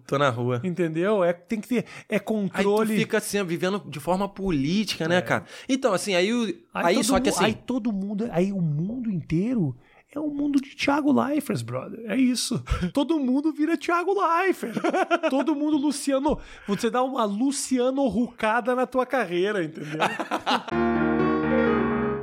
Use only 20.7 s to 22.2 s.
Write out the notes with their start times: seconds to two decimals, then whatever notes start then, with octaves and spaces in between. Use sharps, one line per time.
20.71 D#2 F4
20.95 D#3 F4
21.19 D#3 F#4
21.43 D#2 A#4
21.50 C5
21.58 A#4
21.66 C#2 G#4
21.78 F#4
21.90 C#2 G#4
22.02 G#4